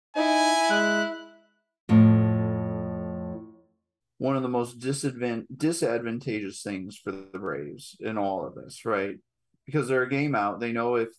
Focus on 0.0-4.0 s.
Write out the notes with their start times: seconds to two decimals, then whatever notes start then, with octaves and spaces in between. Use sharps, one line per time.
0.16 D#4 E4 G#5
0.70 G#3 F#6
1.89 F2 A2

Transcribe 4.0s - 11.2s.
one of the most disadvant- disadvantageous things for the Braves in all of this, right? Because they're a game out. They know if